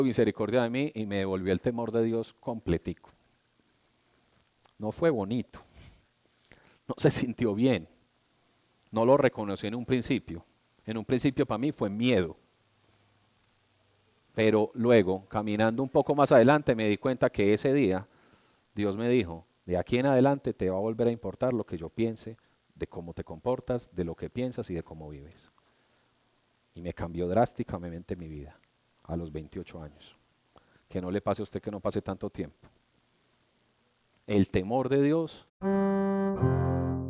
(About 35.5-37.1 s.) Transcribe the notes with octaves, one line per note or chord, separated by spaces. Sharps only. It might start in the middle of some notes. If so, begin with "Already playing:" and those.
G3
F2 C3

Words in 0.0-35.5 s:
misericordia de mí y me devolvió el temor de Dios completico. No fue bonito. No se sintió bien. No lo reconocí en un principio. En un principio para mí fue miedo. Pero luego, caminando un poco más adelante, me di cuenta que ese día Dios me dijo, de aquí en adelante te va a volver a importar lo que yo piense, de cómo te comportas, de lo que piensas y de cómo vives. Y me cambió drásticamente mi vida a los 28 años. Que no le pase a usted que no pase tanto tiempo. El temor de Dios